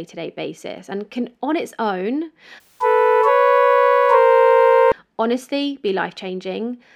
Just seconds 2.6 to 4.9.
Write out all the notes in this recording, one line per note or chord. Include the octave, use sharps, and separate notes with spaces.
A4 B4
B4 C#5
A#4 C5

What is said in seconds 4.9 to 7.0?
honestly be life changing,